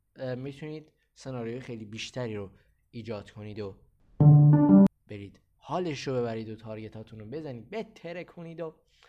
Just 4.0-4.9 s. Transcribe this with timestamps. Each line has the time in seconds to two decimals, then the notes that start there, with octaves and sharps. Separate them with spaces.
4.20 D3
4.53 D4
4.69 G3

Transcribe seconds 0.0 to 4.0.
می‌تونید سناریوی خیلی بیشتری رو ایجاد کنید و